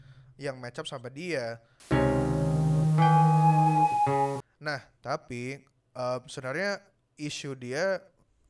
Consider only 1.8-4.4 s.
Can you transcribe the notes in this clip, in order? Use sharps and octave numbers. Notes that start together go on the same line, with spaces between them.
C#2 C3 D#3 C#4
E3 G5 G#5
C#3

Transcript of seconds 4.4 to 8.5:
Nah tapi um, sebenarnya isu dia